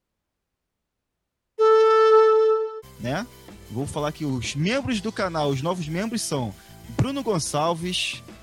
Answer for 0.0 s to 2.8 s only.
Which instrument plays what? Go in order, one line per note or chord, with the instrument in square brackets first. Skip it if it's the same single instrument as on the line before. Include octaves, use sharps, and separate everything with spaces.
[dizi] A4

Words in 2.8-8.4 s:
né? Vou falar que os membros do canal, os novos membros são Bruno Gonçalves,